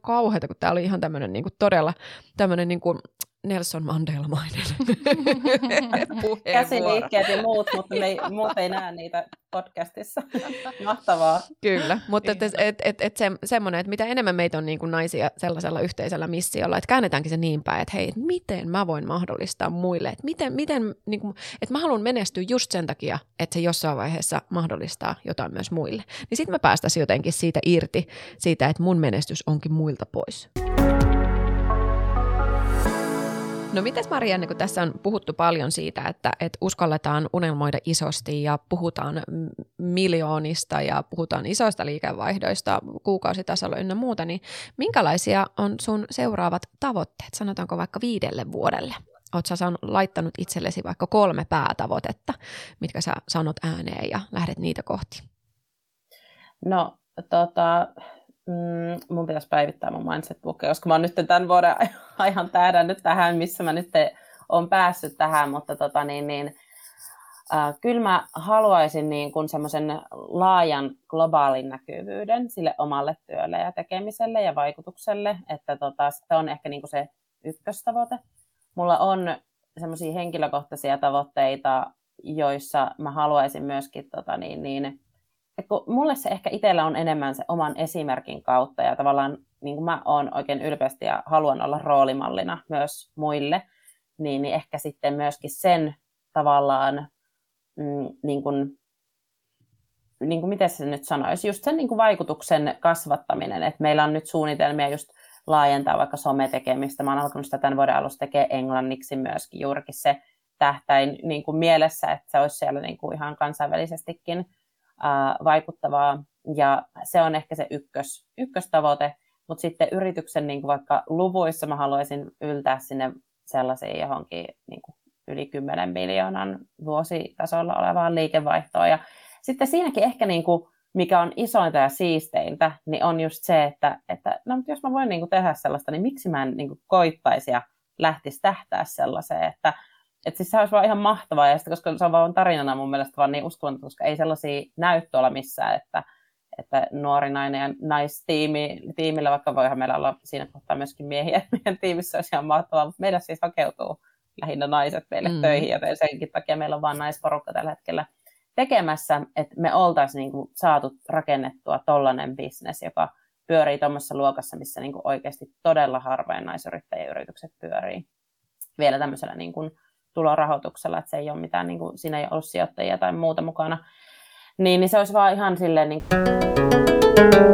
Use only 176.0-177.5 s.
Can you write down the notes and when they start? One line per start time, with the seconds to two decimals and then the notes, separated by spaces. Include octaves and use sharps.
176.11 F#3
176.26 B3
176.41 E4
176.56 C#3
176.71 B3
176.87 E4
177.02 A4
177.17 G#3
177.32 G3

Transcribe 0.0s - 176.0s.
kauheita, kun tämä oli ihan tämmöinen niin kuin todella tämmöinen niin kuin Nelson Mandela-mainen Käsiliikkeet ja muut, mutta me ei, muut ei näe niitä podcastissa. Mahtavaa. Kyllä, mutta et, et, et, et se, semmoinen, että mitä enemmän meitä on niin kuin naisia sellaisella yhteisellä missiolla, että käännetäänkin se niin päin, että hei, miten mä voin mahdollistaa muille, että miten, miten niin kuin, että mä haluan menestyä just sen takia, että se jossain vaiheessa mahdollistaa jotain myös muille. Niin sitten me päästäisiin jotenkin siitä irti, siitä, että mun menestys onkin muilta pois. No mites Marianne, kun tässä on puhuttu paljon siitä, että, että uskalletaan unelmoida isosti ja puhutaan miljoonista ja puhutaan isoista liikevaihdoista kuukausitasolla ynnä muuta, niin minkälaisia on sun seuraavat tavoitteet, sanotaanko vaikka viidelle vuodelle? Oletko sä laittanut itsellesi vaikka kolme päätavoitetta, mitkä sä sanot ääneen ja lähdet niitä kohti? No tota, mm, mun pitäisi päivittää mun mindset bookia, koska mä oon nyt tämän vuoden ihan tähdännyt tähän, missä mä nyt on päässyt tähän, mutta tota niin, niin äh, kyllä mä haluaisin niin kuin semmoisen laajan globaalin näkyvyyden sille omalle työlle ja tekemiselle ja vaikutukselle, että tota, se on ehkä niin kuin se ykköstavoite. Mulla on semmoisia henkilökohtaisia tavoitteita, joissa mä haluaisin myöskin tota niin, niin, että kun mulle se ehkä itsellä on enemmän se oman esimerkin kautta ja tavallaan niin kuin mä oon oikein ylpeästi ja haluan olla roolimallina myös muille, niin, niin ehkä sitten myöskin sen tavallaan, mm, niin kuin, niin kuin miten se nyt sanoisi, just sen niin kuin vaikutuksen kasvattaminen, että meillä on nyt suunnitelmia just laajentaa vaikka sometekemistä. Mä oon alkanut sitä tämän vuoden alusta tekemään englanniksi myöskin juurikin se tähtäin niin kuin mielessä, että se olisi siellä niin kuin ihan kansainvälisestikin vaikuttavaa. Ja se on ehkä se ykkös, ykköstavoite. Mutta sitten yrityksen niin vaikka luvuissa mä haluaisin yltää sinne sellaisiin johonkin niin yli 10 miljoonan vuositasolla olevaan liikevaihtoon. Ja sitten siinäkin ehkä niin kuin, mikä on isointa ja siisteintä, niin on just se, että, että no, jos mä voin niin kuin tehdä sellaista, niin miksi mä en niin kuin koittaisi ja lähtisi tähtää sellaiseen, että että siis se olisi vaan ihan mahtavaa, ja sitten, koska se on vaan tarinana mun mielestä vaan niin uskomaton, koska ei sellaisia näy tuolla missään, että, että nuori nainen ja naistiimi, tiimillä, vaikka voihan meillä olla siinä kohtaa myöskin miehiä, meidän tiimissä olisi ihan mahtavaa, mutta meidän siis hakeutuu lähinnä naiset meille mm. töihin, joten senkin takia meillä on vain naisporukka tällä hetkellä tekemässä, että me oltaisiin niin kuin saatu rakennettua tollainen bisnes, joka pyörii tuommoisessa luokassa, missä niin kuin oikeasti todella harvoin naisyrittäjäyritykset pyörii vielä tämmöisellä niin kuin tulorahoituksella, että se ei ole mitään, niin kuin, siinä ei ollut sijoittajia tai muuta mukana. Niin, niin se olisi vaan ihan silleen niin